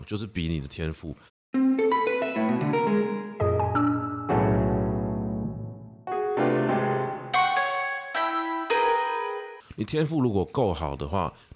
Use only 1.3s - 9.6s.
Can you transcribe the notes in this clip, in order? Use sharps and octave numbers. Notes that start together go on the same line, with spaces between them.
C4
A4
B5
B4
E5
A2
B2
D3
A#4
G#3
F#2 A#2 G#4 D#5
G#5
A#2 D4 E6
B1 A2 A3 C#4 F#4 G#4
F#4 G#4
C3 A3 D4 F4 B4
G#1 C3 G#3
F#5 G5 C6 C#6
C#5
E4 G5 B5
G#4 A#4 B4 G5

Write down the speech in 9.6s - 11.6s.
你天赋如果够好的话，